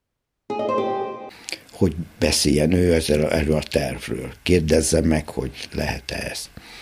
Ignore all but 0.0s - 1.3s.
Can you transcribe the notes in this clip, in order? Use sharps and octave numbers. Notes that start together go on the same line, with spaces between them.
G#4
D#5
C5
G4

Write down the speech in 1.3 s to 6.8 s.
hogy beszéljen ő ezzel, erről a tervről. Kérdezze meg, hogy lehet-e ez.